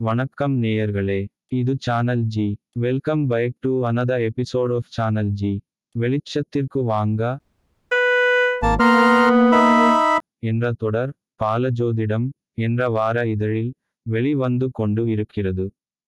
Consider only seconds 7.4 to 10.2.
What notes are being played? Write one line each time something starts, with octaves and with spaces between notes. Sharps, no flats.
B4
G#1 A#3 A5
A#3 B3 A#5 C6 F6
D#4 E5 B5